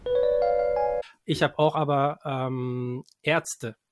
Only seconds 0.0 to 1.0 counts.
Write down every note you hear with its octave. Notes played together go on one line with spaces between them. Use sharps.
B4
C#5
D5
F5
F5
G#5